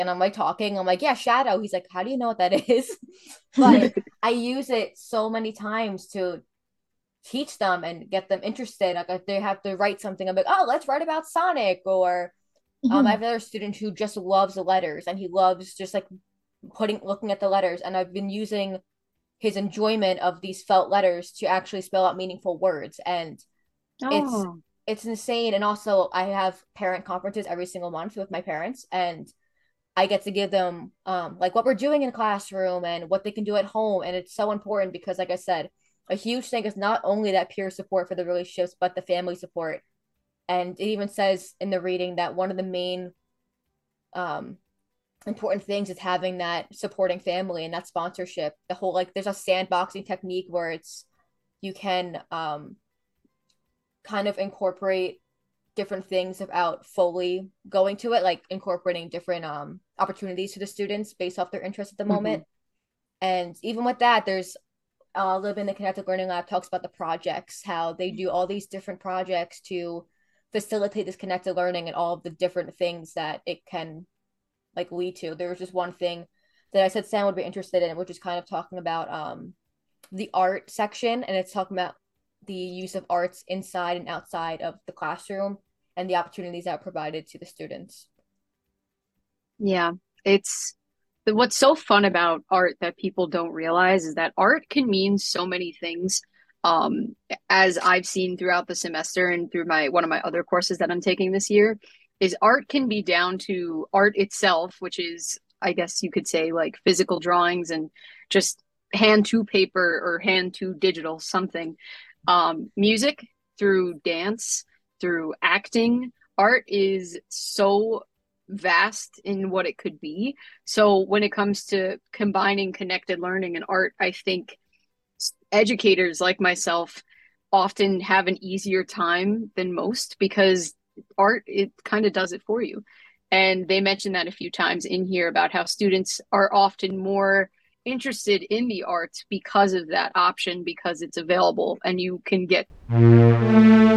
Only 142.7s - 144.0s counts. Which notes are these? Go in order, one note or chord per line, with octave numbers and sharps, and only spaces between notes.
A#2
A3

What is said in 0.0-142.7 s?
and I'm like talking. I'm like, yeah, Shadow. He's like, how do you know what that is? but I use it so many times to teach them and get them interested. Like if they have to write something, I'm like, oh, let's write about Sonic. Or mm-hmm. um, I have another student who just loves the letters and he loves just like putting looking at the letters. And I've been using his enjoyment of these felt letters to actually spell out meaningful words. And oh. it's it's insane. And also, I have parent conferences every single month with my parents, and I get to give them um, like what we're doing in classroom and what they can do at home. And it's so important because, like I said, a huge thing is not only that peer support for the relationships, but the family support. And it even says in the reading that one of the main um, important things is having that supporting family and that sponsorship. The whole like there's a sandboxing technique where it's you can um, kind of incorporate different things without fully going to it, like incorporating different um opportunities to the students based off their interests at the mm-hmm. moment. And even with that, there's uh, Live in the Connected Learning Lab talks about the projects, how they do all these different projects to facilitate this connected learning and all of the different things that it can like lead to. There was just one thing that I said Sam would be interested in, which is kind of talking about um the art section, and it's talking about the use of arts inside and outside of the classroom and the opportunities that are provided to the students. Yeah, it's what's so fun about art that people don't realize is that art can mean so many things. Um, as I've seen throughout the semester and through my one of my other courses that I'm taking this year, is art can be down to art itself, which is I guess you could say like physical drawings and just hand to paper or hand to digital something um, music, through dance, through acting. Art is so vast in what it could be. So when it comes to combining connected learning and art, I think educators like myself often have an easier time than most because art it kind of does it for you. And they mentioned that a few times in here about how students are often more interested in the arts because of that option because it's available and you can get